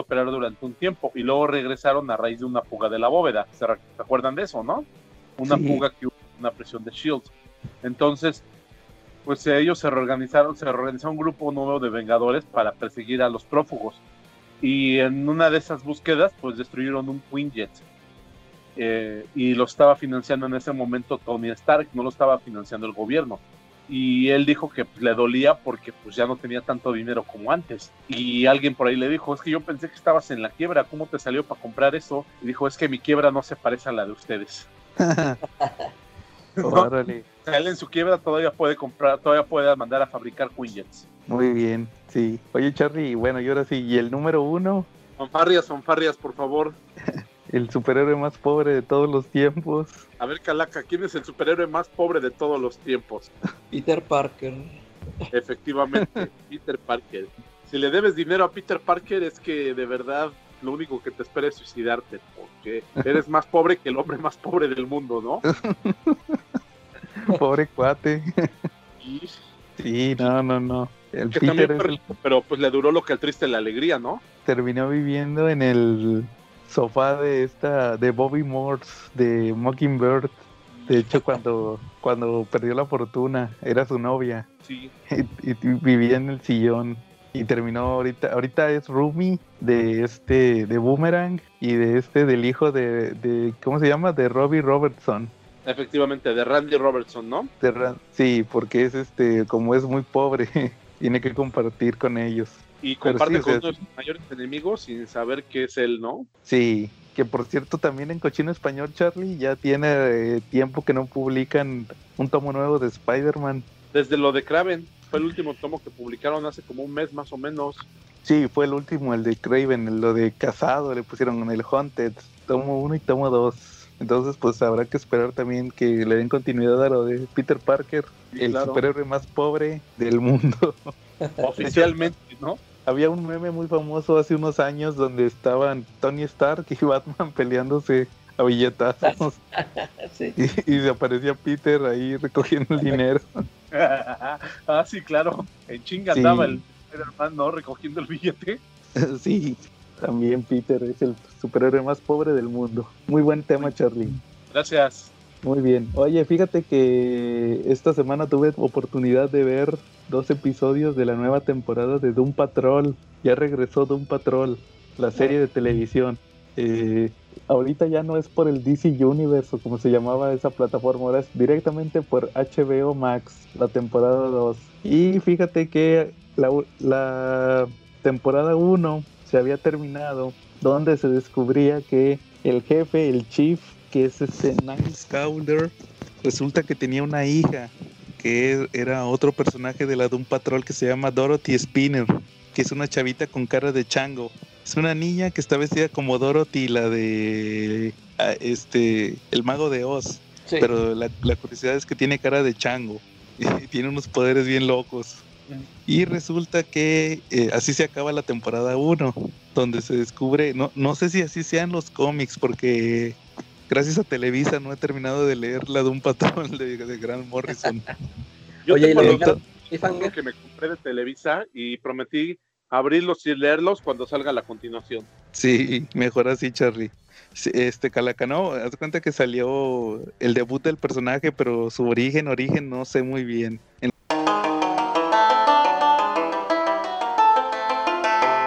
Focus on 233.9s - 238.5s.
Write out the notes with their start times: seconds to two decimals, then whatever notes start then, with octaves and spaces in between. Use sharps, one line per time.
234.10 D#3
234.27 G#3
234.44 D#3
234.62 F#3
234.78 A#3
234.95 E3
235.12 A3
235.30 C4
235.47 D4
235.65 F#3
235.81 D4
235.99 G#3
236.16 E3
236.32 G3
236.50 E4
236.67 G3
236.84 F#4
237.01 A#3
237.18 A4
237.36 C4
237.52 A3
237.69 C4
237.87 F4
238.04 A3
238.22 C3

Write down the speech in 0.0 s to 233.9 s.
operar durante un tiempo y luego regresaron a raíz de una fuga de la bóveda. ¿Se, acuerdan de eso, no? Una fuga que hubo, una presión de Shield. Entonces, pues ellos se reorganizaron, se reorganizó un grupo nuevo de Vengadores para perseguir a los prófugos. Y en una de esas búsquedas, pues destruyeron un Quinjet. Eh, y lo estaba financiando en ese momento Tony Stark, no lo estaba financiando el gobierno. Y él dijo que pues, le dolía porque pues ya no tenía tanto dinero como antes. Y alguien por ahí le dijo, es que yo pensé que estabas en la quiebra, ¿cómo te salió para comprar eso? Y dijo, es que mi quiebra no se parece a la de ustedes. él en su quiebra todavía puede comprar, todavía puede mandar a fabricar Quinjets. Muy bien, sí. Oye, Charlie, bueno, y ahora sí, ¿y el número uno? Fanfarrias, fanfarrias, por favor. el superhéroe más pobre de todos los tiempos. A ver, Calaca, ¿quién es el superhéroe más pobre de todos los tiempos? Peter Parker. Efectivamente, Peter Parker. Si le debes dinero a Peter Parker es que de verdad lo único que te espera es suicidarte, porque eres más pobre que el hombre más pobre del mundo, ¿no? Pobre cuate. Sí, no, no, no. El Peter pero pues le duró lo que al triste la alegría, ¿no? Terminó viviendo en el sofá de esta, de Bobby Morse, de Mockingbird. De hecho, cuando, cuando perdió la fortuna, era su novia. Sí. Y, vivía en el sillón. Y terminó ahorita, ahorita es Rumi de este, de Boomerang y de este, del hijo de, de ¿cómo se llama? De Robbie Robertson. Efectivamente, de Randy Robertson, ¿no? sí, porque es este, como es muy pobre, tiene que compartir con ellos. Y comparte con sus mayores enemigos sin saber qué es él, ¿no? Sí, que por cierto también en Cochino Español, Charlie, ya tiene eh, tiempo que no publican un tomo nuevo de Spider-Man. Desde lo de Kraven, fue el último tomo que publicaron hace como un mes más o menos. Sí, fue el último, el de Craven, lo de Casado, le pusieron en el Haunted, tomo uno y tomo dos. Entonces, pues habrá que esperar también que le den continuidad a lo de Peter Parker, el superhéroe más pobre del mundo. Oficialmente, ¿no? Había un meme muy famoso hace unos años donde estaban Tony Stark y Batman peleándose a billetazos. y, se aparecía Peter ahí recogiendo el dinero. ah, sí, claro. En chinga andaba el hermano recogiendo el billete. sí. También Peter es el superhéroe más pobre del mundo. Muy buen tema, Charlie. Gracias. Muy bien. Oye, fíjate que esta semana tuve oportunidad de ver dos episodios de la nueva temporada de Doom Patrol. Ya regresó Doom Patrol, la serie de televisión. Eh, ahorita ya no es por el DC Universe o como se llamaba esa plataforma, ahora es directamente por HBO Max, la temporada 2. Y fíjate que la, la temporada 1 se había terminado, donde se descubría que el jefe, el chief, que es este Nice Calder, resulta que tenía una hija, que era otro personaje de la Doom Patrol que se llama Dorothy Spinner, que es una chavita con cara de chango. Es una niña que está vestida como Dorothy, la de ah, este el mago de Oz. Pero la, curiosidad es que tiene cara de chango y tiene unos poderes bien locos. Y resulta que eh, así se acaba la temporada 1, donde se descubre, no, no sé si así sean los cómics, porque gracias a Televisa no he terminado de leer la de un patrón de, de Grant Morrison. Yo Oye, tengo los que me compré de Televisa y prometí abrirlos y leerlos cuando salga la continuación. Sí, mejor así, Charlie. Este Calacano, haz cuenta que salió el debut del personaje, pero su origen, origen no sé muy bien en